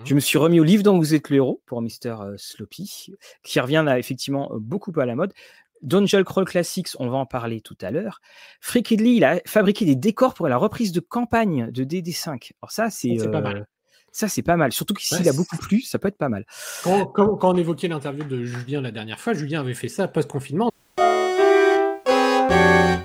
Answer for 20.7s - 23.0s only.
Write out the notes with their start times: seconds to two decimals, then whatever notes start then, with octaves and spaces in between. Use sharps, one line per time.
20.98 A2 F#4 D#5 F5
21.37 E4 G4
22.06 C4 G#4 B4 C#5
22.49 F2 D4 F#4 G4 C#5 G5